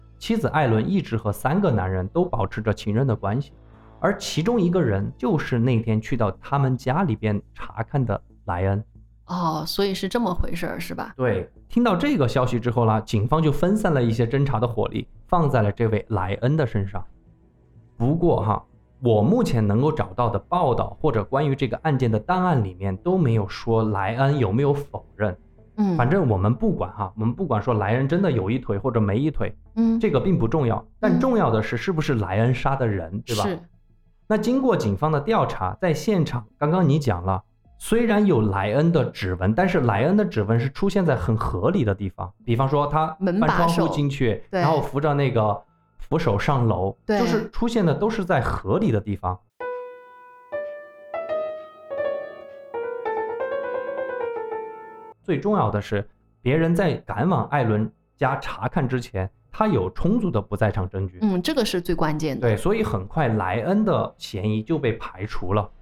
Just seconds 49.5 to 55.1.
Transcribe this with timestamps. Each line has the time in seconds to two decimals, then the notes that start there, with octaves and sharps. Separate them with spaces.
49.60 B4
50.52 D5
51.14 E5
51.29 D#5
51.90 C#5
51.98 D5
52.04 C#5
52.74 A#4
52.83 B4
53.05 A4
53.17 A4
53.29 A#4
53.40 C5
53.51 C#5
53.63 B4
53.74 C5
53.87 C#5
53.97 C5
54.09 B4
54.20 A#4
54.36 A4
54.51 A4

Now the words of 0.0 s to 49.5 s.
妻子艾伦一直和三个男人都保持着情人的关系，而其中一个人就是那天去到他们家里边查看的莱恩。哦，所以是这么回事儿，是吧？对，听到这个消息之后呢，警方就分散了一些侦查的火力，放在了这位莱恩的身上。不过哈，我目前能够找到的报道或者关于这个案件的档案里面都没有说莱恩有没有否认。嗯，反正我们不管哈，我们不管说莱恩真的有一腿或者没一腿，嗯，这个并不重要，但嗯。重要的是是不是莱恩杀的人，对吧？是。那经过警方的调查，在现场，刚刚你讲了，虽然有莱恩的指纹，但是莱恩的指纹是出现在很合理的地方，比方说他门把翻窗户手进去，然后扶着那个扶手上楼，对就是出现的都是在合理的地方。